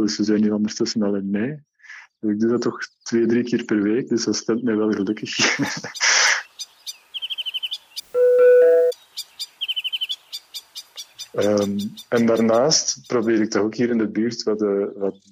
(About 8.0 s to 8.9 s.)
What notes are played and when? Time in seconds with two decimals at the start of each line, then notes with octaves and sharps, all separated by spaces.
8.14 B4
8.39 B4
8.62 E5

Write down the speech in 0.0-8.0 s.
Dus we zijn nu ondertussen al in mei. Ik doe dat toch twee, drie keer per week. Dus dat stemt mij wel gelukkig.